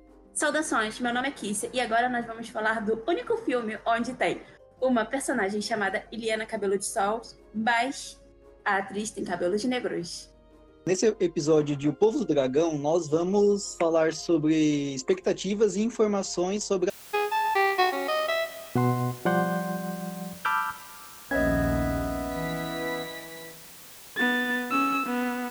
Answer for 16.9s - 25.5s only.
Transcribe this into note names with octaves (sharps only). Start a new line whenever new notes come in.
G#4
A5
G4
F#4
C#4
D#5
E5
B2 F#5 C6
F3 G3 D5 F#5 C6 G6
A5 B5 D6 E6 F6 G6
A#1 D#2 B3 C#4 B4 D#5 E5 G#6
E3 B6
B3 A6
C#4 E6
B3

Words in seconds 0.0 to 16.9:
Saudações, meu nome é Kissia e agora nós vamos falar do único filme onde tem uma personagem chamada Iliana Cabelo de Sol, mas a atriz tem cabelos negros. Nesse episódio de O Povo do Dragão, nós vamos falar sobre expectativas e informações sobre